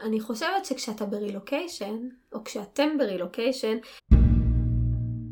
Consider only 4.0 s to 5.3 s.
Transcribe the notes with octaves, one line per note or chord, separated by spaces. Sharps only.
A#1 D#4